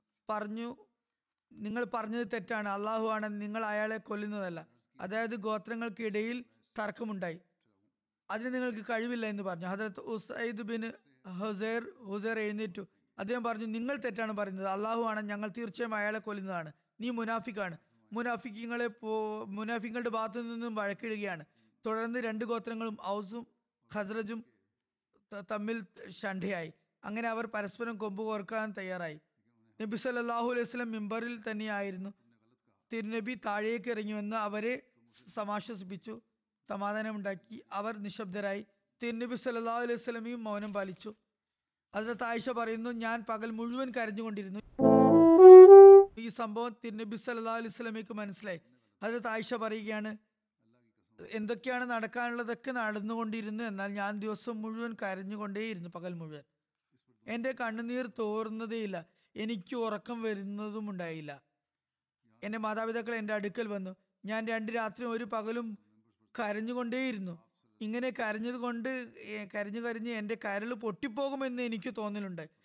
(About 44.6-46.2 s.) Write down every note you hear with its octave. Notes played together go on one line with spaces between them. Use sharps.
A2 E3 A3 C4
E4
F#4
G4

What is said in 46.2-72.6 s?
ഈ സംഭവം തിരുനബി സല്ലാ അലൈഹി സ്വലമിക്ക് മനസ്സിലായി. ഹസ്രത്ത് ആയിഷ പറയുകയാണ് എന്തൊക്കെയാണ് നടക്കാനുള്ളതൊക്കെ നടന്നുകൊണ്ടിരുന്നു എന്നാൽ ഞാൻ ദിവസം മുഴുവൻ കരഞ്ഞുകൊണ്ടേയിരുന്നു പകൽ മുഴുവൻ. എന്റെ കണ്ണുനീർ തോർന്നതേയില്ല എനിക്ക് ഉറക്കം വരുന്നതും ഉണ്ടായില്ല എന്റെ മാതാപിതാക്കൾ എന്റെ അടുക്കൽ വന്നു. ഞാൻ രണ്ട് രാത്രിയും ഒരു പകലും കരഞ്ഞുകൊണ്ടേയിരുന്നു. ഇങ്ങനെ കരഞ്ഞത് കൊണ്ട് കരഞ്ഞു കരഞ്ഞ് എന്റെ കരൾ പൊട്ടിപ്പോകുമെന്ന് എനിക്ക് തോന്നലുണ്ട്.